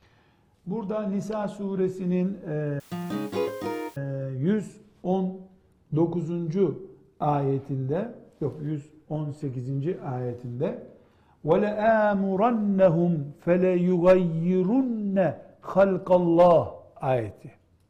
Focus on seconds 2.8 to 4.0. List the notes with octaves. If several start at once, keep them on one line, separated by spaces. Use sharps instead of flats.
F3
C#3 G#3 D#4
C#4 F4 G4 G#4 B4
C5
D#4 F4 A#4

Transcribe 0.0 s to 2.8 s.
Burada Nisa suresinin